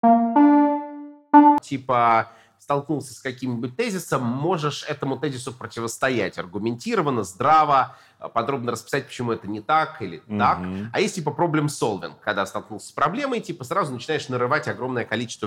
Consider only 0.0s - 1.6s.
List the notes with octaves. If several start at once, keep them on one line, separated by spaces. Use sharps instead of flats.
A#3
D4
D4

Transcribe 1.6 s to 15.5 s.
типа столкнулся с каким-нибудь тезисом, можешь этому тезису противостоять аргументированно, здраво, а, подробно расписать, почему это не так или mm-hmm. так. А есть типа проблем solving, когда столкнулся с проблемой, типа сразу начинаешь нарывать огромное количество